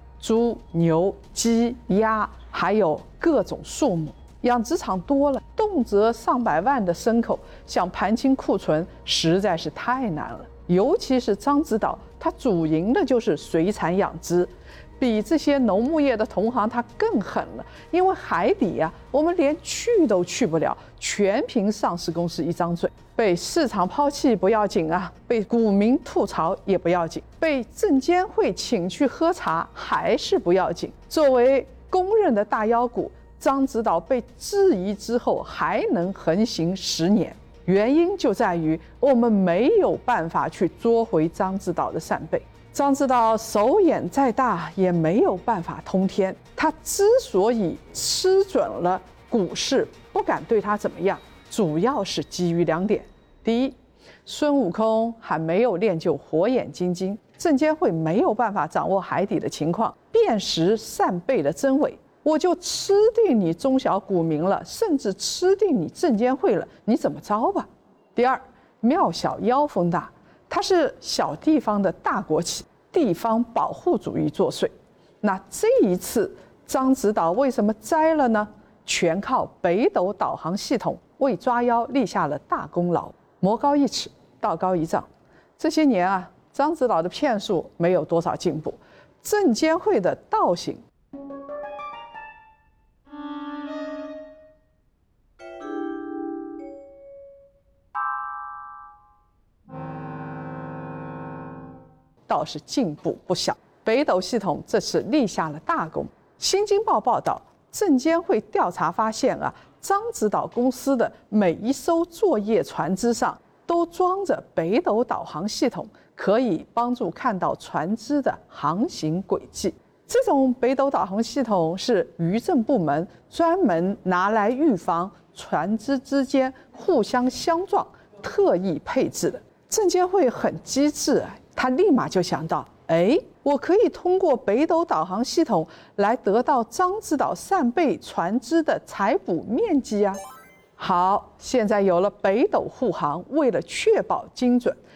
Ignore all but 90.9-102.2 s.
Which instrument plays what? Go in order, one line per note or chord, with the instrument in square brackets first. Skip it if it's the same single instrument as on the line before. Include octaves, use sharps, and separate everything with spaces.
[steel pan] C#4
C#5
D5
G#5
D6
A#5
A5
[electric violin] C#4 D4
[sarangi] D#5
[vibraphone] F4 B4 C#5 E5 G5
D4 E4 G4 G#4 G5
C#5
[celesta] G#5 B5 C6 D6 E6 G6
[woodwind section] E2 A2 D#3 F3 G#3 C4